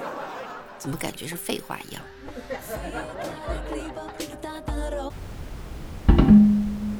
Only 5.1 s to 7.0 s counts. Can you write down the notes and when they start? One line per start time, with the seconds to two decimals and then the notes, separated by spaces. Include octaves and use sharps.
6.08 F4
6.18 C4
6.28 G#3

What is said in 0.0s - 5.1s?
怎么感觉是废话一样？